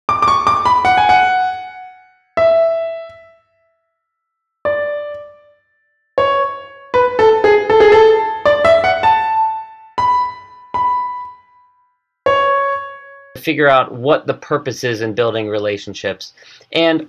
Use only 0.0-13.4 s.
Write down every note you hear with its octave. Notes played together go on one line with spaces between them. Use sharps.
D6
D6
C#6
D6
B5
F#5
G#5
F#5
E5
D5
C#5
B4
A4
G#4
A4
G#4
A4
D5
E5
F#5
A5
B5
B5
C#5